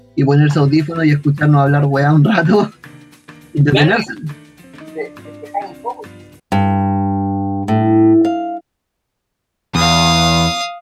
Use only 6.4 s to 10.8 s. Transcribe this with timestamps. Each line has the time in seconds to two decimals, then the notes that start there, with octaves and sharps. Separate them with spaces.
6.52 G2
7.68 A2
8.25 F5
9.75 E2 F5 D#6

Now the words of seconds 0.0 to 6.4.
y ponerse audífonos y escucharnos hablar weá un rato, y entretenerse. despejar un poco.